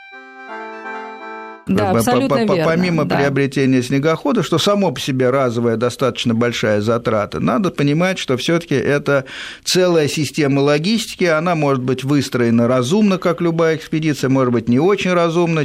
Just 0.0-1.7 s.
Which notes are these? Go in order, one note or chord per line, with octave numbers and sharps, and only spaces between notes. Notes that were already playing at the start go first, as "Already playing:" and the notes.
Already playing: G5
C4 G4
G5
A3 E4 G4 F5
G5
A5
A3 C4 G4 G5
F5
G5
A3 E4 G4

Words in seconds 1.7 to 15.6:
Да, абсолютно верно, Помимо да. приобретения снегохода, что само по себе разовая достаточно большая затрата, надо понимать, что все-таки это целая система логистики, она может быть выстроена разумно, как любая экспедиция, может быть не очень разумно.